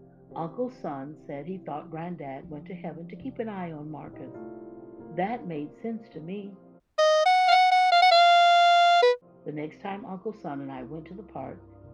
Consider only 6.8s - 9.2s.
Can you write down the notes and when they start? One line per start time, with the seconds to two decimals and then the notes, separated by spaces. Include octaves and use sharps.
6.98 D#5
7.26 F#5
7.48 F5
7.51 F#5
7.72 F#5
7.92 F5
8.02 F#5
8.11 F5
9.02 B4